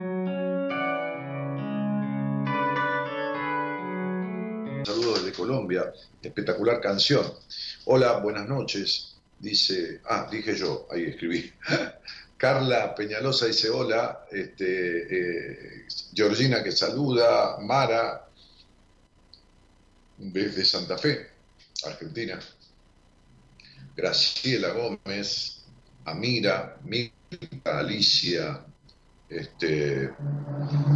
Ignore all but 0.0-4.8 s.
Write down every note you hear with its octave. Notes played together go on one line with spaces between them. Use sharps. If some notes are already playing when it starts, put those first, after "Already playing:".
Already playing: F#3
C#4
E3 D5 F#5
C#3
G#3
C#3
D3 B4 D5
B4 D5
D4
A4 C#5
D3 G#4 B4
F#3
A3
C#3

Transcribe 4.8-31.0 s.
saludos desde Colombia, espectacular canción. Hola, buenas noches, dice, ah, dije yo, ahí escribí. Carla Peñalosa dice hola, este, eh, Georgina que saluda, Mara desde Santa Fe, Argentina, Graciela Gómez, Amira, Milka, Alicia, este,